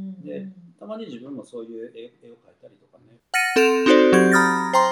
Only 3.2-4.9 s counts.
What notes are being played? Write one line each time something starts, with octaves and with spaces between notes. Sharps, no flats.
F#5 F6 A6 A#6 C#7 D#7
C4 A4 C6 D7 E7 F7
C4 D#4 F#4 A4 C5 D5
F#3 C4 G4 G6 G#6
A#5 B5 D#6 F6 A6 A#6
C5 G5 A#5 C6